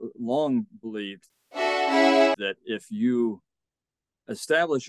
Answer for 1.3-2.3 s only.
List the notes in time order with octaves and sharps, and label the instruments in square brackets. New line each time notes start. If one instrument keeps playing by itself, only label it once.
[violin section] D4 F#4 A4 E5 F#5
C#4 E4 G#4 E5 F#5